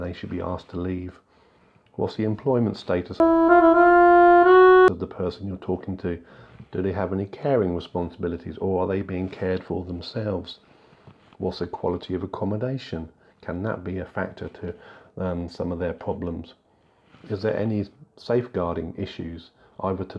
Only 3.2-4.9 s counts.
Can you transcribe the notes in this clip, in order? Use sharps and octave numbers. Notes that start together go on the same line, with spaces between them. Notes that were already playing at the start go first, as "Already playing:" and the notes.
Already playing: E4
F4
E4
F4
F#4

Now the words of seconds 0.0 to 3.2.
They should be asked to leave. What's the employment status